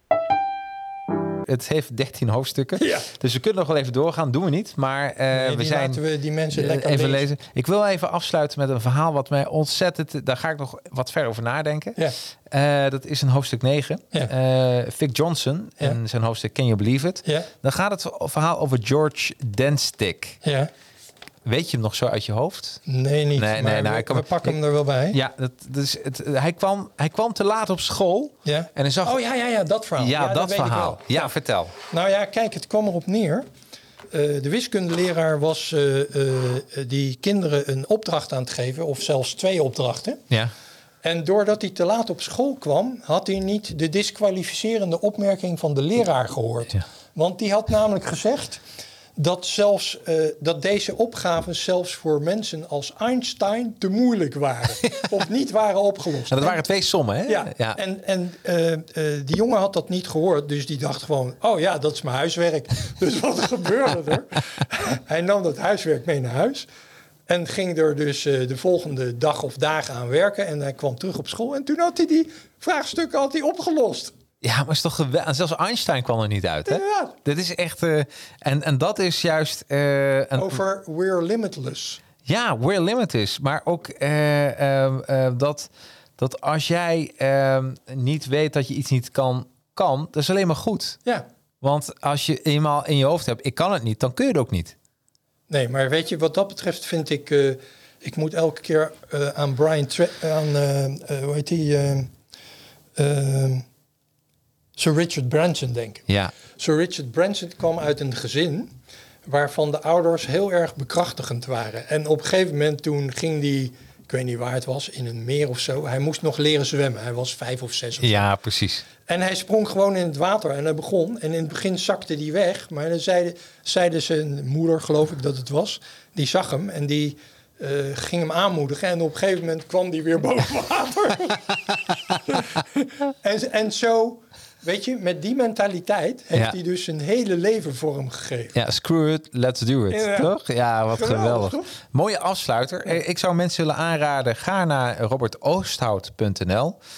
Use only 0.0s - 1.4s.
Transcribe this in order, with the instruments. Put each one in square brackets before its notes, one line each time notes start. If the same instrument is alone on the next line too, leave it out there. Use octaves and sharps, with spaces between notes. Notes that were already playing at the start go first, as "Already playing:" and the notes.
[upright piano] E5
G5
G2 E3 G3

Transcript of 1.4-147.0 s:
Het heeft 13 hoofdstukken. Ja. Dus we kunnen nog wel even doorgaan. Doen we niet. Maar eh, Nee, we zijn. laten we die mensen lekker even lezen. lezen. Ik wil even afsluiten met een verhaal wat mij ontzettend. Daar ga ik nog wat verder over nadenken. Ja. Eh, dat is in hoofdstuk 9. Ja. Eh, Vic Johnson en zijn hoofdstuk Can You Believe It? Ja. Dan gaat het verhaal over George Denstick. ja. Weet je hem nog zo uit je hoofd? Nee, niet. Nee, maar nee, nou, we, ik kan- we pakken hem er wel bij. Ja, dat, dus het, hij, kwam, hij kwam te laat op school. Ja. En hij zag. Oh ja, ja, ja, dat verhaal. ja, dat, weet ik verhaal. wel. Ja, vertel. Nou ja, kijk, het kwam erop neer. Eh, de wiskundeleraar was eh, eh, die kinderen een opdracht aan het geven, of zelfs twee opdrachten. Ja. En doordat hij te laat op school kwam, had hij niet de disqualificerende opmerking van de leraar gehoord. Ja. Want die had namelijk gezegd dat, zelfs, eh, dat deze opgaven zelfs voor mensen als Einstein te moeilijk waren. of niet waren opgelost. Nou, dat waren twee sommen, hè? Ja, ja. en, en eh, eh, die jongen had dat niet gehoord, dus die dacht gewoon, oh ja, dat is mijn huiswerk. dus wat gebeurde er? Hij nam dat huiswerk mee naar huis en ging er dus de volgende dag of dagen aan werken. En hij kwam terug op school en toen had hij die vraagstukken had hij opgelost. Ja, maar is toch geweldig. Zelfs Einstein kwam er niet uit, hè? Ja. Dit is echt. eh, en, en dat is juist. eh, een, Over We're Limitless. Ja, we're limited. Maar ook eh, ehm, eh, dat, dat als jij ehm, niet weet dat je iets niet kan, kan, dat is alleen maar goed. Ja, Want als je eenmaal in je hoofd hebt, ik kan het niet, dan kun je het ook niet. nee, maar weet je, wat dat betreft vind ik, ik moet elke keer aan Brian, Tra- aan, hoe heet die, Sir Richard Branson denken. Ja, Sir Richard Branson kwam uit een gezin waarvan de ouders heel erg bekrachtigend waren. En op een gegeven moment toen ging hij, ik weet niet waar het was, in een meer of zo. Hij moest nog leren zwemmen. Hij was vijf of zes. Of zo. ja precies. En hij sprong gewoon in het water en hij begon. En in het begin zakte hij weg. Maar dan zeiden, zeiden zijn moeder, geloof ik dat het was, die zag hem en die eh, ging hem aanmoedigen. En op een gegeven moment kwam hij weer boven water. en, en zo, weet je, met die mentaliteit heeft Ja. hij dus een hele leven vorm gegeven. Ja, screw it, let's do it. Ja. Toch? Ja, wat Geweldig, geweldig. toch? Mooie afsluiter. Eh, Ik zou mensen willen aanraden, ga naar robertoosthout.nl.